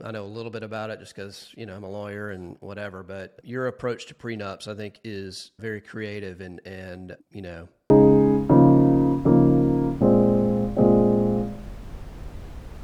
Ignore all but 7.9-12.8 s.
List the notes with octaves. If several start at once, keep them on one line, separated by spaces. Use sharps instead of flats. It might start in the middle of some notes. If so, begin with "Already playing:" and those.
Already playing: C#3 G#3 D#4 G#4
C#3 F3 A#3 D#4
C#3 F3 A#3 D#4
A#2 G#3 C4
A#2 G#3 C4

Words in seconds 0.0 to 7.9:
I know a little bit about it just because you know I'm a lawyer and whatever. But your approach to prenups, I think, is very creative and and you know